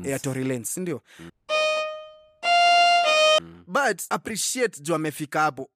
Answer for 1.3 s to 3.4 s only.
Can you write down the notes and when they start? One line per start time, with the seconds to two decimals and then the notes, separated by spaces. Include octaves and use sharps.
1.51 D#5
2.44 F5
3.06 D#5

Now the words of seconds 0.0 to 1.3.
Tory Lanez, sindio